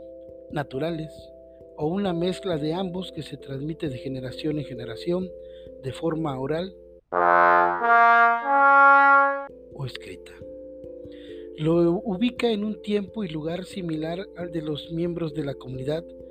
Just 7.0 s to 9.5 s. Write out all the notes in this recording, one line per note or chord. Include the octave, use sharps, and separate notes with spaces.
F2
A#3
C#4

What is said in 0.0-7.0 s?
naturales o una mezcla de ambos que se transmite de generación en generación de forma oral